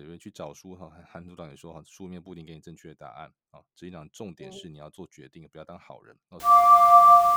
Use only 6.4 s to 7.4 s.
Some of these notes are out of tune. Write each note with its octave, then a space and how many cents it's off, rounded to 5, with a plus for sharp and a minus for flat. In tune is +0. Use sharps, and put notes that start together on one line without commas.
F5 +0 D6 +0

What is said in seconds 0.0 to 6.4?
因为去找书哈，韩组长也说哈，书面不一定给你正确的答案啊。执行长，重点是你要做决定，嗯、不要当好人啊。